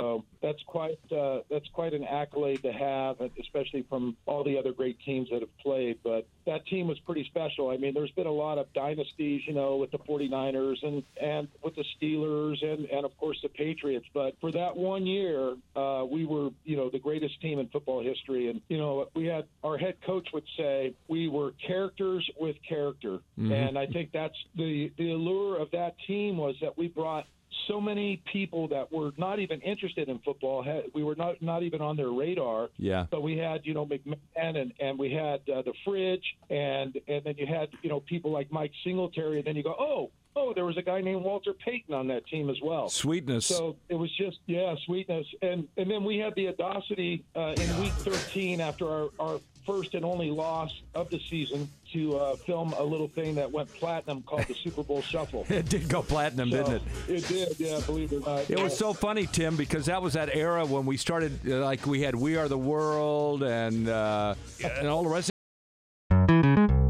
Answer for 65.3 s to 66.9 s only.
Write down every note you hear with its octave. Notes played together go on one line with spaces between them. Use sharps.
F#2
E3
C#3
G#3
C2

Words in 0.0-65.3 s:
So that's quite uh, that's quite an accolade to have, especially from all the other great teams that have played. But that team was pretty special. I mean, there's been a lot of dynasties, you know, with the 49ers and and with the Steelers and and of course the Patriots. But for that one year, uh, we were, you know, the greatest team in football history. And you know, we had our head coach would say we were characters with character, and I think that's the the allure of that team was that we brought so many people that were not even interested in football. Had, we were not not even on their radar. Yeah. But we had you know McMahon and and we had uh, the Fridge and and then you had you know people like Mike Singletary and then you go oh oh there was a guy named Walter Payton on that team as well. Sweetness. So it was just yeah, sweetness, and and then we had the audacity uh, in week 13 after our, our first and only loss of the season to uh, film a little thing that went platinum called the Super Bowl Shuffle. it did go platinum, didn't it? It did, yeah, believe it or not. It was so funny, Tim, because that was that era when we started. uh, Like we had "We Are the World" and uh, and all the rest.